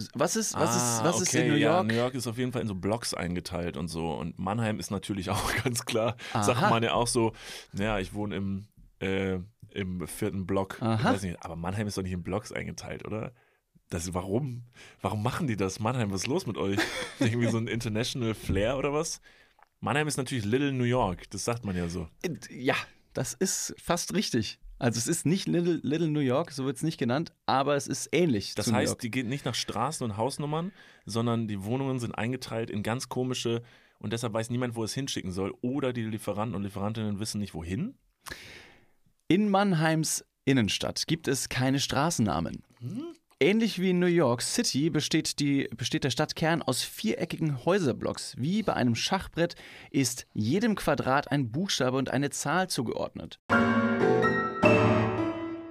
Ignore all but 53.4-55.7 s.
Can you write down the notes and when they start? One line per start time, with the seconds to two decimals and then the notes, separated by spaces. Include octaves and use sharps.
53.49 A1 A#3 C#5 F6 G6
54.00 B2 F3 A3 B3 G4
54.22 E6 A#6
54.62 A#1 F#2 A2 D5 D#5 E7
55.18 E4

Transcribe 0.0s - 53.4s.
Was ist, was ist, Ah, was ist okay, in New ja, York? New York ist auf jeden Fall in so Blocks eingeteilt und so. Und Mannheim ist natürlich auch ganz klar. Aha. Sagt man ja auch so, naja, ich wohne im, äh, im vierten Block. Ich Aha. weiß nicht, aber Mannheim ist doch nicht in Blocks eingeteilt, oder? Das, warum? Warum machen die das? Mannheim, was ist los mit euch? Irgendwie so ein International Flair oder was? Mannheim ist natürlich Little New York, das sagt man ja so. Ja, das ist fast richtig. Also es ist nicht Little, Little New York, so wird es nicht genannt, aber es ist ähnlich. Das heißt, die geht nicht nach Straßen und Hausnummern, sondern die Wohnungen sind eingeteilt in ganz komische und deshalb weiß niemand, wo es hinschicken soll. Oder die Lieferanten und Lieferantinnen wissen nicht, wohin. In Mannheims Innenstadt gibt es keine Straßennamen. Ähnlich wie in New York City besteht, die, besteht der Stadtkern aus viereckigen Häuserblocks. Wie bei einem Schachbrett ist jedem Quadrat ein Buchstabe und eine Zahl zugeordnet.